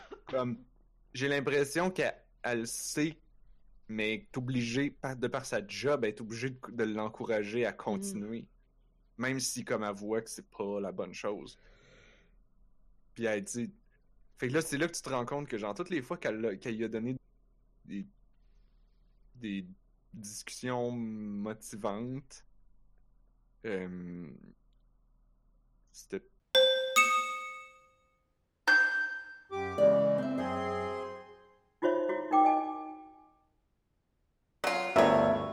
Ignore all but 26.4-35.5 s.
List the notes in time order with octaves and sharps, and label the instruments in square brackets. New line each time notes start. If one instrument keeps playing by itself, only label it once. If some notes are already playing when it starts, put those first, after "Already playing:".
[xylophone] C5
D#6 C#7 E7
[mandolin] G6
[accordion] F#2 G4 D6
[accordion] C#3 E3 G#3 [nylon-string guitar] D5
[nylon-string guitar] C4 E5
[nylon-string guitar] F#2 E5 [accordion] C4 G#4 C6
[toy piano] D#4 F4 F#4 C5 C#5 E5
E4 F#4 C#5
D#4 A#4 G5 D6
D#5 F5 G#5 D6
[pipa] F#3 F4
[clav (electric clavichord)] G1 D2 G2 [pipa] A#4 C#5 [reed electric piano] E5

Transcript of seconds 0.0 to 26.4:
comme j'ai l'impression qu'elle elle sait, mais est obligée, de par sa job, elle est obligée de, de l'encourager à continuer. Même si, comme elle voit que c'est pas la bonne chose. Puis elle dit. Fait que là, c'est là que tu te rends compte que, genre, toutes les fois qu'elle lui a donné des, des discussions motivantes, euh, c'était